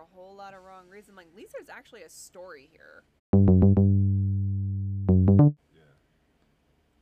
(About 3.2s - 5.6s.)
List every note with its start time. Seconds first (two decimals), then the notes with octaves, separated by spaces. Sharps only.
3.33 G2
3.48 F#2
3.62 G2
3.77 G2
5.09 F#2
5.28 G2
5.39 D3